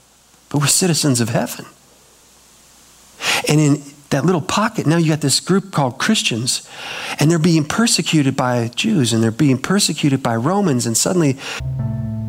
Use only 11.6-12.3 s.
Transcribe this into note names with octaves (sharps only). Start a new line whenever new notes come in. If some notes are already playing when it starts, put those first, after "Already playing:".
Already playing: C#2 C3
A2 A3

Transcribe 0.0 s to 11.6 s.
But we're citizens of heaven. And in that little pocket, now you got this group called Christians, and they're being persecuted by Jews and they're being persecuted by Romans, and suddenly